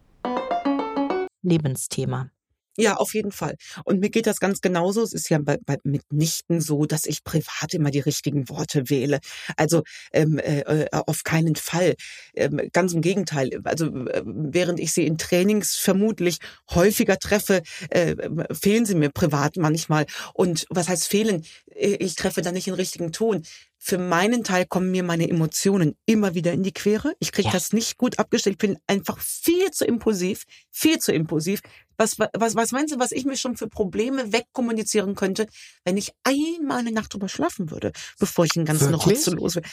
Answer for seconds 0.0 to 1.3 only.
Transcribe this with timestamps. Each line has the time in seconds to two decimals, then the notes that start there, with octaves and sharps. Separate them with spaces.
0.25 B3
0.37 C5
0.51 F5
0.65 C#4
0.79 A4
0.96 C#4
1.10 F#4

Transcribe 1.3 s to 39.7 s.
Lebensthema. Ja, auf jeden Fall. Und mir geht das ganz genauso. Es ist ja bei, bei, mitnichten so, dass ich privat immer die richtigen Worte wähle. Also ähm, äh, auf keinen Fall. Ähm, ganz im Gegenteil. Also äh, während ich sie in Trainings vermutlich häufiger treffe, äh, fehlen sie mir privat manchmal. Und was heißt fehlen? Äh, ich treffe da nicht den richtigen Ton. Für meinen Teil kommen mir meine Emotionen immer wieder in die Quere. Ich kriege ja. das nicht gut abgestellt. Ich bin einfach viel zu impulsiv, viel zu impulsiv. Was, was, was meinst du, was ich mir schon für Probleme wegkommunizieren könnte, wenn ich einmal eine Nacht drüber schlafen würde, bevor ich den ganzen Rotz los will?